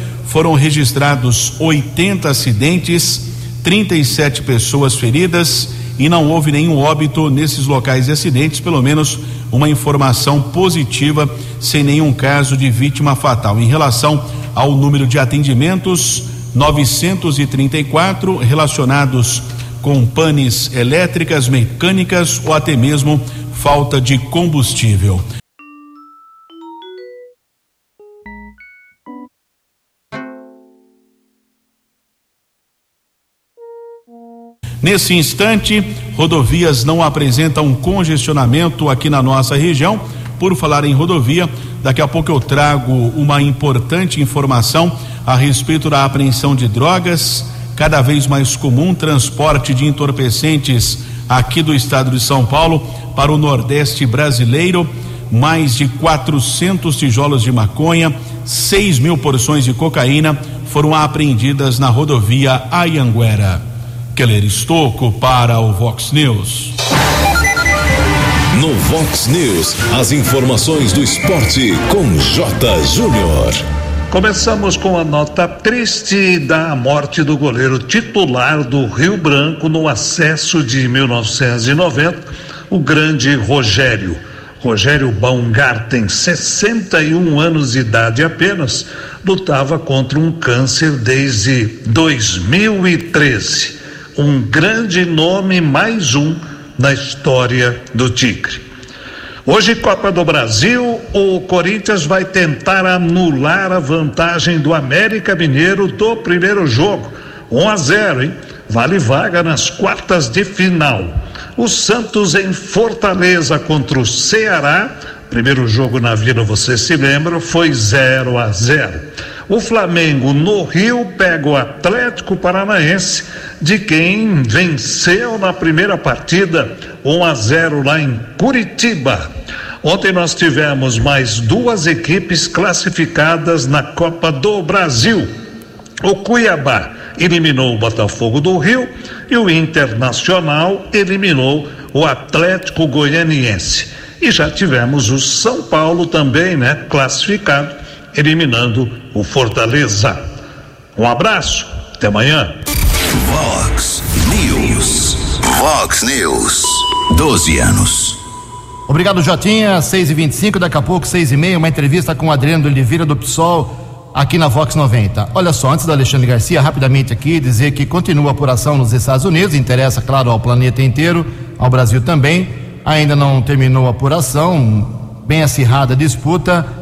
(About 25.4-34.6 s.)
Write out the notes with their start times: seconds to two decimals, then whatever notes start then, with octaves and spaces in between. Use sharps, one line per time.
25.59 D4
25.96 E6
26.50 E4
26.61 A#5
26.82 F#4
26.98 B4
28.00 G#4
28.26 A#1 G#3 A#5 B6
28.58 F#6 C#7
29.06 B3 C#4 D4 B5
30.12 A3 C4 F#4
33.58 A#4
34.08 A#3